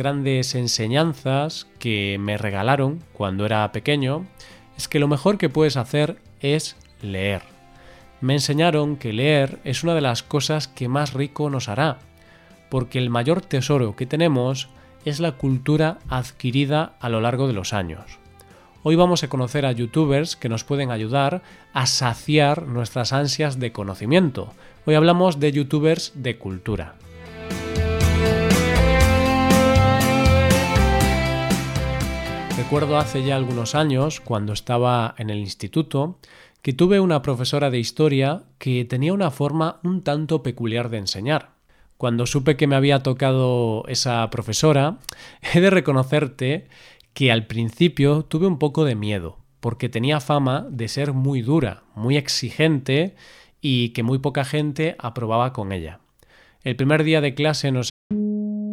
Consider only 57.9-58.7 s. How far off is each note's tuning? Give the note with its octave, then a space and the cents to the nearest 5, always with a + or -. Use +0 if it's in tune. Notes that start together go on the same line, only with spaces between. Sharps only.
G#3 +15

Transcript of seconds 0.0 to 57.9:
grandes enseñanzas que me regalaron cuando era pequeño es que lo mejor que puedes hacer es leer. Me enseñaron que leer es una de las cosas que más rico nos hará, porque el mayor tesoro que tenemos es la cultura adquirida a lo largo de los años. Hoy vamos a conocer a youtubers que nos pueden ayudar a saciar nuestras ansias de conocimiento. Hoy hablamos de youtubers de cultura. Recuerdo hace ya algunos años, cuando estaba en el instituto, que tuve una profesora de historia que tenía una forma un tanto peculiar de enseñar. Cuando supe que me había tocado esa profesora, he de reconocerte que al principio tuve un poco de miedo, porque tenía fama de ser muy dura, muy exigente y que muy poca gente aprobaba con ella. El primer día de clase nos